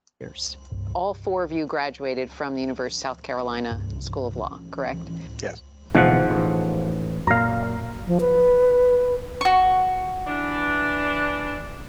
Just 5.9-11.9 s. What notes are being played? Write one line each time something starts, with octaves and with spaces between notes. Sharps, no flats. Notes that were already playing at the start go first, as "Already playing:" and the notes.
D1 G#2 B2 E3 F3 F#5
A1
F#2 A#2 F5 A#5
F3
B4
F#4 C#6
E3 D4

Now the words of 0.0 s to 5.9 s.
years. All four of you graduated from the University of South Carolina School of Law, correct? Yes.